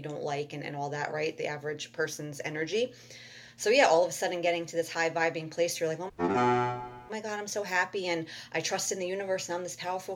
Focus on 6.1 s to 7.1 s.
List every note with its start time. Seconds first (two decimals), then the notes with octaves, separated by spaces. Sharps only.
6.19 F2
6.27 G2
6.34 B2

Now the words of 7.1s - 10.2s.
my God, I'm so happy and I trust in the universe and I'm this powerful